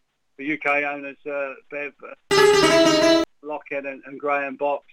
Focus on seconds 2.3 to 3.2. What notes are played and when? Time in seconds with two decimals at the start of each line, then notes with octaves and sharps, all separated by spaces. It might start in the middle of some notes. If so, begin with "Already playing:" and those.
2.31 G4
2.37 G#4
2.53 G4
2.63 D#4
2.70 E4
2.85 D#4
3.02 E4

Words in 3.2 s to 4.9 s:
Lockhead and, and Graham Box.